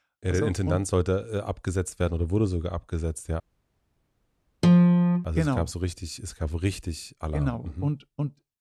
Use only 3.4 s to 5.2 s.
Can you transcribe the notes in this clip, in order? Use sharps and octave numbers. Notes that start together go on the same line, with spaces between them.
F3